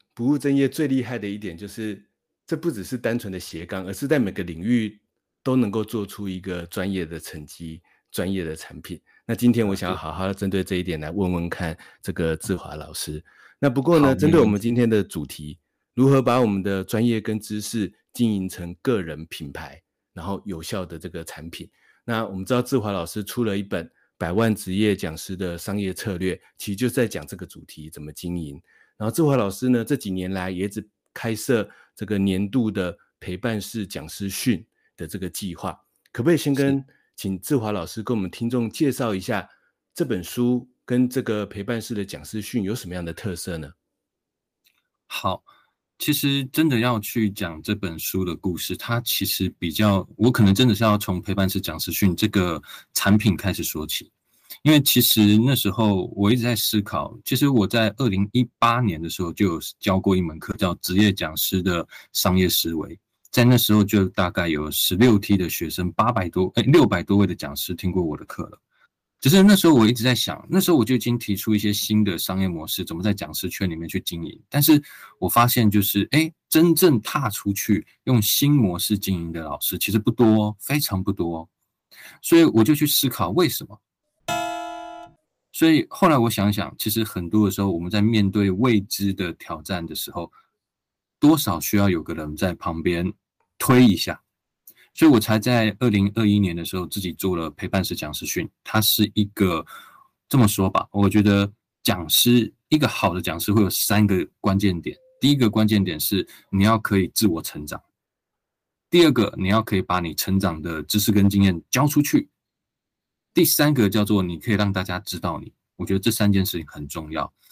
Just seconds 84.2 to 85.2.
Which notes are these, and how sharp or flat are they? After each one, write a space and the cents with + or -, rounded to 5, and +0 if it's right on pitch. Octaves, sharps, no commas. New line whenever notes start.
E4 +0 F5 +0 A5 -40